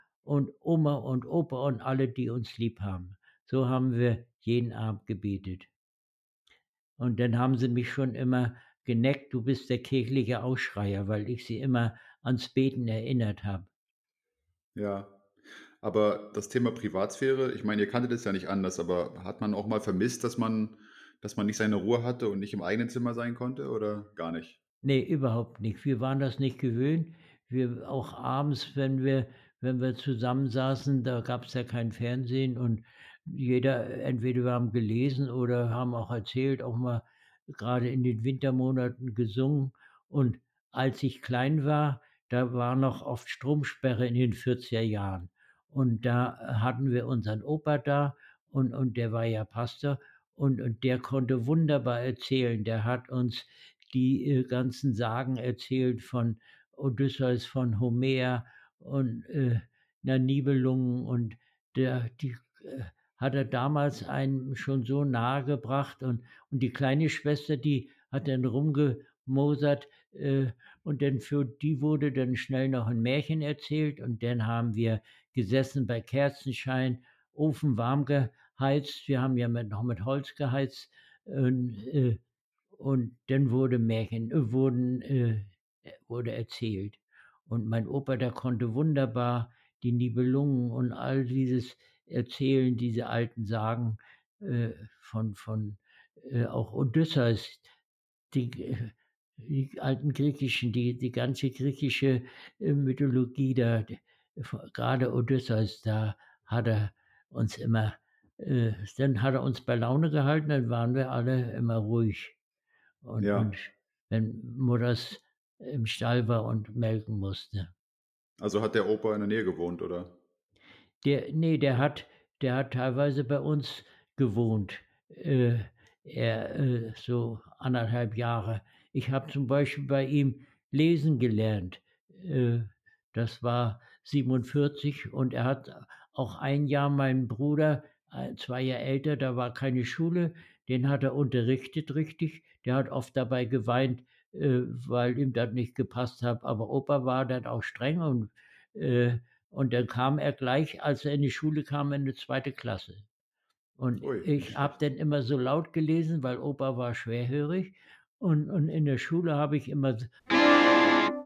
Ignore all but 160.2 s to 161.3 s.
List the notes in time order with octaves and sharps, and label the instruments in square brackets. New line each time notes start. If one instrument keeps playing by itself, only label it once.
[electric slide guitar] G#3 F4 [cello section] C4 D4 [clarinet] E4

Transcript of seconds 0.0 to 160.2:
und Oma und Opa und alle, die uns lieb haben. So haben wir jeden Abend gebetet. Und dann haben sie mich schon immer geneckt, du bist der kirchliche Ausschreier, weil ich sie immer ans Beten erinnert habe. Ja, aber das Thema Privatsphäre, ich meine, ihr kanntet es ja nicht anders, aber hat man auch mal vermisst, dass man, dass man nicht seine Ruhe hatte und nicht im eigenen Zimmer sein konnte oder gar nicht? Nee, überhaupt nicht. Wir waren das nicht gewöhnt. Wir auch abends, wenn wir, wenn wir zusammensaßen, da gab es ja kein Fernsehen und jeder, entweder wir haben gelesen oder haben auch erzählt, auch mal gerade in den Wintermonaten gesungen. Und als ich klein war, da war noch oft Stromsperre in den 40er Jahren. Und da hatten wir unseren Opa da und, und der war ja Pastor und, und der konnte wunderbar erzählen. Der hat uns die äh, ganzen Sagen erzählt von Odysseus, von Homer und äh, na, Nibelungen und der, die äh, hat er damals einem schon so nahe gebracht und, und die kleine Schwester, die hat dann rumgemosert äh, und dann für die wurde dann schnell noch ein Märchen erzählt und dann haben wir gesessen bei Kerzenschein, Ofen warm geheizt. Wir haben ja mit, noch mit Holz geheizt. Und, äh, und dann wurde Märchen, äh, wurden, äh, wurde erzählt. Und mein Opa, der konnte wunderbar die Nibelungen und all dieses erzählen, diese alten Sagen äh, von, von äh, auch Odysseus, die, die alten griechischen, die, die ganze griechische äh, Mythologie da, gerade Odysseus, da hat er uns immer, äh, dann hat er uns bei Laune gehalten, dann waren wir alle immer ruhig. Und, ja. und wenn Mutters im Stall war und melken musste. Also hat der Opa in der Nähe gewohnt, oder? Der, nee, der hat, der hat teilweise bei uns gewohnt. Äh, er äh, so anderthalb Jahre. Ich habe zum Beispiel bei ihm lesen gelernt. Äh, das war 47 und er hat auch ein Jahr meinen Bruder, zwei Jahre älter, da war keine Schule, den hat er unterrichtet richtig. Der hat oft dabei geweint, äh, weil ihm das nicht gepasst hat. Aber Opa war dann auch streng und, äh, und dann kam er gleich, als er in die Schule kam, in die zweite Klasse. Und Ui, ich habe dann immer so laut gelesen, weil Opa war schwerhörig. Und, und in der Schule habe ich immer